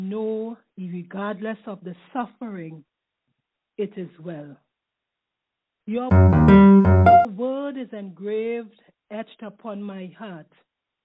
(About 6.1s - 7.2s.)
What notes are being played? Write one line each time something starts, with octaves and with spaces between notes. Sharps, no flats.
F#2
D#2
G3
F#2
F5